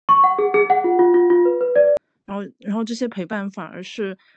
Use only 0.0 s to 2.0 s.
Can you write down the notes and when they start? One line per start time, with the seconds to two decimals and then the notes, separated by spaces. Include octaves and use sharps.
0.09 C#6
0.24 F#5
0.39 G#4
0.54 G#4
0.70 F#5
0.84 F4
0.99 F4
1.14 F4
1.30 F4
1.45 B4
1.61 B4
1.76 D5